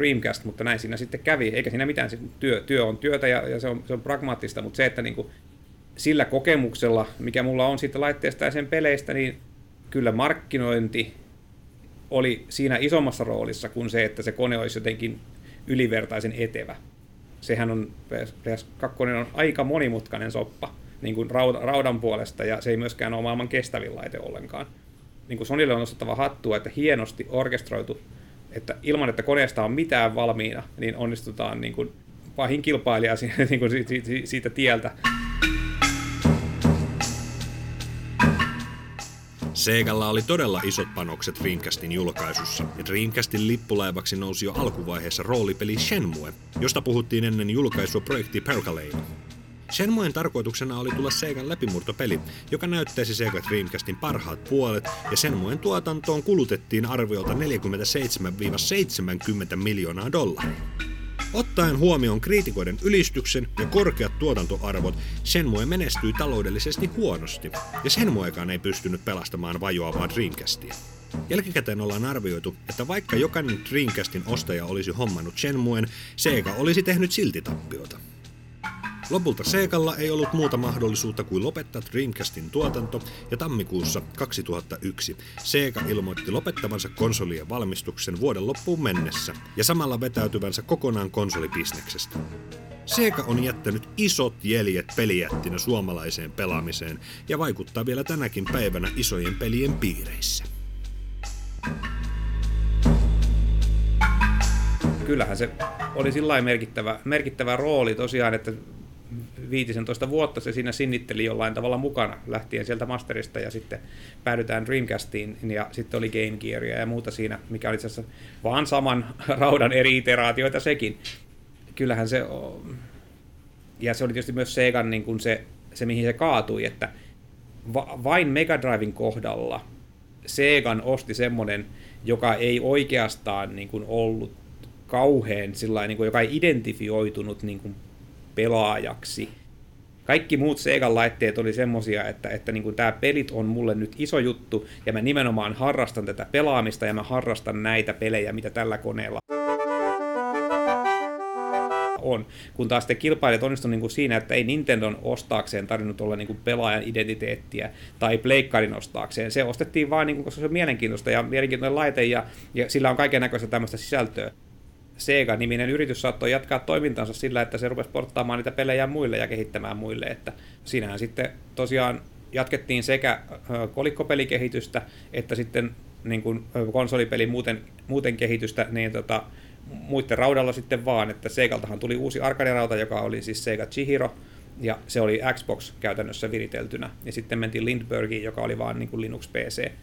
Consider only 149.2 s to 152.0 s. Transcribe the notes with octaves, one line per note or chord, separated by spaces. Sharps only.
D4 A4
A4 B4
A4 D5
D4 B4
A4
G4 B4
D4
B3 B4
D4 A4 D5
D4 B4 E5
B3 D5 G5
G4 G5 B5
D4
G4
B3
G4 D5 G5
G4 B4 E5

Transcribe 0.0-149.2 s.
Dreamcast, mutta näin siinä sitten kävi, eikä siinä mitään, työ, työ on työtä ja, ja se, on, se on pragmaattista, mutta se, että niin kuin sillä kokemuksella, mikä mulla on siitä laitteesta ja sen peleistä, niin kyllä markkinointi oli siinä isommassa roolissa kuin se, että se kone olisi jotenkin ylivertaisen etevä sehän on, PS2 on aika monimutkainen soppa niin kuin raudan puolesta, ja se ei myöskään ole maailman kestävin laite ollenkaan. Niin kuin Sonille on nostettava hattua, että hienosti orkestroitu, että ilman, että koneesta on mitään valmiina, niin onnistutaan niin kuin pahin kilpailija niin kuin siitä tieltä. Segalla oli todella isot panokset Dreamcastin julkaisussa, ja Dreamcastin lippulaivaksi nousi jo alkuvaiheessa roolipeli Shenmue, josta puhuttiin ennen julkaisua projekti Percolade. Shenmuen tarkoituksena oli tulla Segan läpimurtopeli, joka näyttäisi Sega Dreamcastin parhaat puolet, ja Shenmuen tuotantoon kulutettiin arviolta 47-70 miljoonaa dollaria. Ottaen huomioon kriitikoiden ylistyksen ja korkeat tuotantoarvot, Shenmue menestyi taloudellisesti huonosti, ja Shenmuekaan ei pystynyt pelastamaan vajoavaa Dreamcastia. Jälkikäteen ollaan arvioitu, että vaikka jokainen Dreamcastin ostaja olisi hommannut Shenmuen, Sega olisi tehnyt silti tappiota. Lopulta Segalla ei ollut muuta mahdollisuutta kuin lopettaa Dreamcastin tuotanto, ja tammikuussa 2001 Sega ilmoitti lopettavansa konsolien valmistuksen vuoden loppuun mennessä, ja samalla vetäytyvänsä kokonaan konsolibisneksestä. Sega on jättänyt isot jäljet pelijättinä suomalaiseen pelaamiseen ja vaikuttaa vielä tänäkin päivänä isojen pelien piireissä. Kyllähän se oli sillä merkittävä, merkittävä rooli tosiaan, että 15 vuotta se siinä sinnitteli jollain tavalla mukana, lähtien sieltä Masterista ja sitten päädytään Dreamcastiin ja sitten oli Game Gearia ja muuta siinä, mikä oli itse asiassa vaan saman raudan eri iteraatioita sekin. Kyllähän se. Ja se oli tietysti myös Segan niin kuin se, se, mihin se kaatui, että va- vain Mega Driven kohdalla Segan osti semmoinen, joka ei oikeastaan niin kuin ollut kauhean, sillä niin kuin, joka ei identifioitunut niin kuin pelaajaksi. Kaikki muut Segan laitteet oli semmosia, että, että niin tämä pelit on mulle nyt iso juttu, ja mä nimenomaan harrastan tätä pelaamista, ja mä harrastan näitä pelejä, mitä tällä koneella